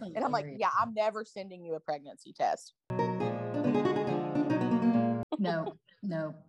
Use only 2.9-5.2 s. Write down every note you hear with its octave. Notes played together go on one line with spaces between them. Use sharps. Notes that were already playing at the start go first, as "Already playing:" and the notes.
Already playing: B2 F#3
A#4
A#2 F3 G#3 G#4
D4
D3 G#3 B3
G#4
F#4
G#4
D3 F3 G#3 G#4
D4
B2 F#3 D#4
B3
A#3
A#3
A#2 G#3